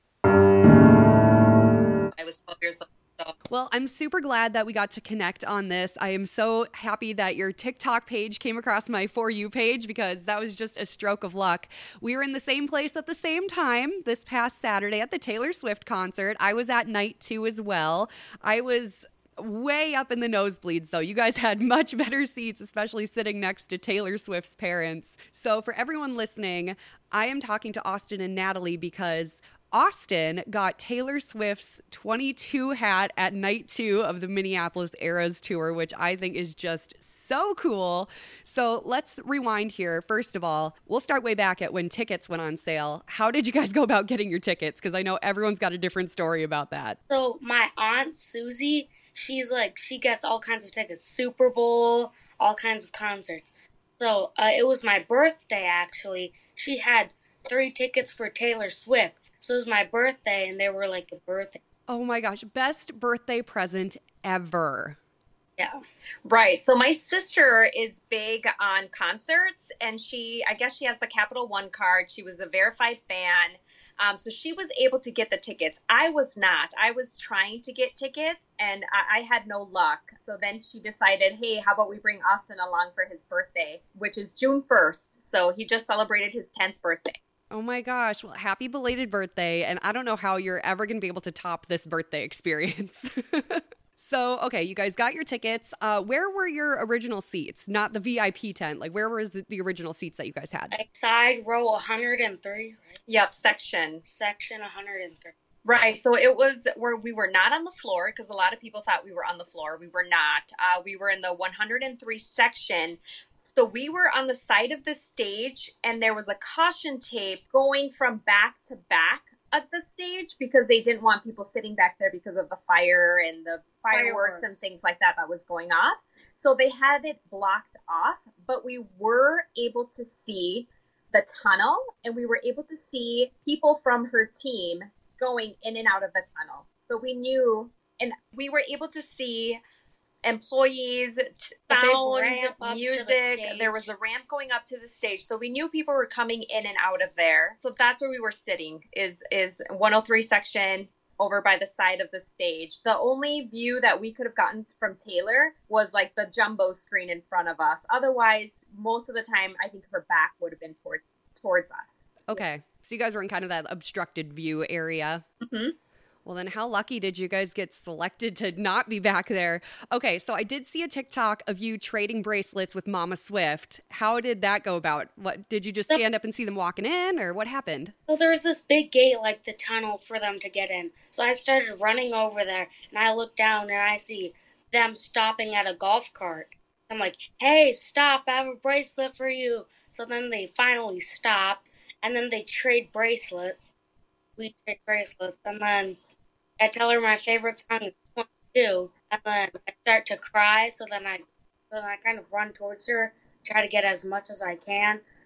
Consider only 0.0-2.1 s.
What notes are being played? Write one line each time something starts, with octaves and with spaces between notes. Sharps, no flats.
G2
D#2 A2 C#3 A3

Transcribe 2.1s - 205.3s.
I was 12 years old. So Well, I'm super glad that we got to connect on this. I am so happy that your TikTok page came across my For You page because that was just a stroke of luck. We were in the same place at the same time this past Saturday at the Taylor Swift concert. I was at night two as well. I was way up in the nosebleeds though. You guys had much better seats, especially sitting next to Taylor Swift's parents. So, for everyone listening, I am talking to Austin and Natalie because Austin got Taylor Swift's 22 hat at night two of the Minneapolis Eras tour, which I think is just so cool. So let's rewind here. First of all, we'll start way back at when tickets went on sale. How did you guys go about getting your tickets? Because I know everyone's got a different story about that. So my aunt Susie, she's like she gets all kinds of tickets, Super Bowl, all kinds of concerts. So uh, it was my birthday actually. She had three tickets for Taylor Swift. So it was my birthday, and they were like a birthday. Oh my gosh, best birthday present ever. Yeah. Right. So my sister is big on concerts and she I guess she has the Capital One card. She was a verified fan. Um, so she was able to get the tickets. I was not. I was trying to get tickets and I, I, had no luck. So then she decided, hey, how about we bring Austin along for his birthday, which is June 1st. So he just celebrated his 10th birthday. Oh my gosh. Well, happy belated birthday. And I don't know how you're ever going to be able to top this birthday experience. so, okay, you guys got your tickets. Uh, where were your original seats? Not the VIP tent. Like, where was the original seats that you guys had? Like side row 103, right? Yep, section. Section 103. Right. So it was where we were not on the floor because a lot of people thought we were on the floor. We were not. Uh, we were in the 103 section, so we were on the side of the stage, and there was a caution tape going from back to back at the stage because they didn't want people sitting back there because of the fire and the fireworks, fireworks, and things like that that was going off. So they had it blocked off, but we were able to see the tunnel and we were able to see people from her team going in and out of the tunnel. So we knew and we were able to see employees, sound, music. The there was a ramp going up to the stage, so we knew people were coming in and out of there. So that's where we were sitting. Is is 103 section over by the side of the stage. The only view that we could have gotten from Taylor was like the jumbo screen in front of us. Otherwise, most of the time, I think her back would have been towards towards us. Okay, so you guys were in kind of that obstructed view area. Mm-hmm. Well, then how lucky did you guys get selected to not be back there? Okay, so I did see a TikTok of you trading bracelets with Mama Swift. How did that go about? What did you just stand up and see them walking in, or what happened? So there was this big gate, like the tunnel for them to get in. So I started running over there, and I look down and I see them stopping at a golf cart. I'm like, "Hey, stop! I have a bracelet for you." So then they finally stop, and then they trade bracelets. We trade bracelets, and then I tell her my favorite song is 22, and then I start to cry. So then I, so then I kind of run towards her, try to get as much as I can.